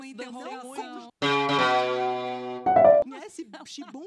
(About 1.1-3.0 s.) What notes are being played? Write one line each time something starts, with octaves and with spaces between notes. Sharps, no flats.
C#3
C#3
B2
F#5
E5
D5